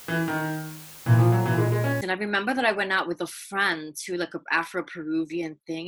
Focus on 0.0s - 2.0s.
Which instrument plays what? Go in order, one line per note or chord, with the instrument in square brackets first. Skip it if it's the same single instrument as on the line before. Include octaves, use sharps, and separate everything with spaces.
[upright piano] E3
D#3
[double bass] A#2 [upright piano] E3
[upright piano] F3
F#3
[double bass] A#2 [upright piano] E3
[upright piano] G#3
G#3
C#4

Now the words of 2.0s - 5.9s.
And i remember that i went out with a friend to like an afro-peruvian thing